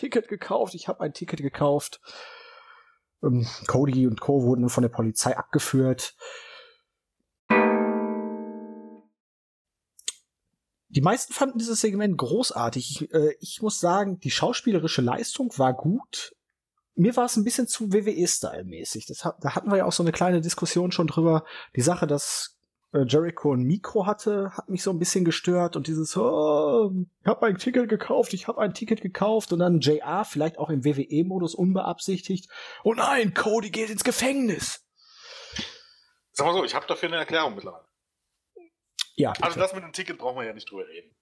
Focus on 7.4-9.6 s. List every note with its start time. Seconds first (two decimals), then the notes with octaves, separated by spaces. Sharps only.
7.50 A3 A#3 D#4 G4 B4